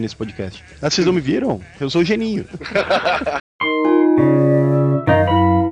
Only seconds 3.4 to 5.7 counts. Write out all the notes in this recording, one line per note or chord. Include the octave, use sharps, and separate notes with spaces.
D#4 A#4 C6
F4 G#5
C#3 D5
E5
F#2 D#3 D#4 F5
F#2 E4 B4 B5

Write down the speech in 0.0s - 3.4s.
nesse podcast. Ah, vocês não me viram? Eu sou o geninho.